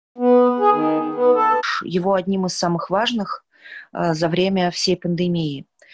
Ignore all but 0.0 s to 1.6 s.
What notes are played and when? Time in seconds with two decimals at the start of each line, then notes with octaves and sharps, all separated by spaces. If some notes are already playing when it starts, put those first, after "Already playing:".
0.18 B3
0.60 G#4
0.72 D#3
1.15 B3
1.35 A4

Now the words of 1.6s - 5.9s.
его одним из самых важных за время всей пандемии.